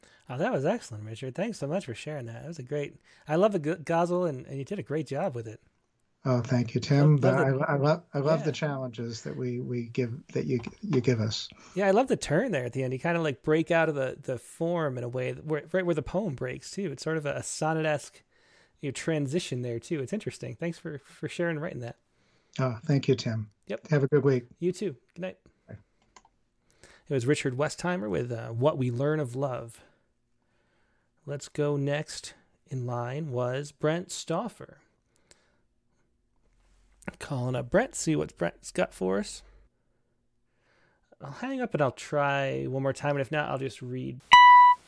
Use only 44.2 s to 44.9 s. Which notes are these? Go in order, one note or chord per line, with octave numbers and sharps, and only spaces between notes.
B5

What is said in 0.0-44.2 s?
Oh, that was excellent, Richard. Thanks so much for sharing that. That was a great. I love the Ghazal, and, and you did a great job with it. Oh, thank you, Tim. Love, love the, I, I, love I love yeah. the challenges that we, we give that you you give us. Yeah, I love the turn there at the end. You kind of like break out of the, the form in a way that, where, right where the poem breaks too. It's sort of a, a sonnet esque you know, transition there too. It's interesting. Thanks for for sharing and writing that. Oh, thank you, Tim. Yep. Have a good week. You too. Good night. Bye. It was Richard Westheimer with uh, "What We Learn of Love." Let's go next in line was Brent Stauffer. Calling up Brent, see what Brent's got for us. I'll hang up and I'll try one more time, and if not, I'll just read